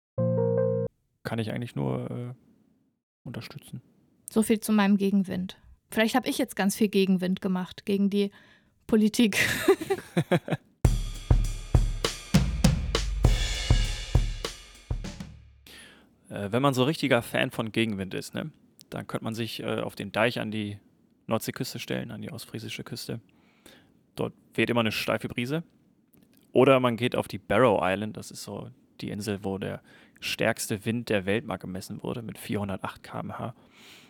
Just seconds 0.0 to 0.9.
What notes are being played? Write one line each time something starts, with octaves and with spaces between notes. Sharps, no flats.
A#2 F3 A#3 C5
A#4
C5